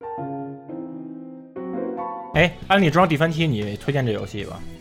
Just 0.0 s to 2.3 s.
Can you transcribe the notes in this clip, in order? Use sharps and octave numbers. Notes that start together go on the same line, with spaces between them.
A#4 G5 A5
C#3 F4
E3 C4 D#4
F#3 C4 F#4
A#3 C#4 E4 F#4 B4 C5
F5 A5 B5 C#6